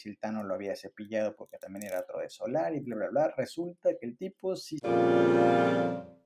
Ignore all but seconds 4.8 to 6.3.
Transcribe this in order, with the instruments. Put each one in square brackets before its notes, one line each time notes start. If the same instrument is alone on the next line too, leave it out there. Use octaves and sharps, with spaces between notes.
[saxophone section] F2 A#2 C#3 G3 F4 D5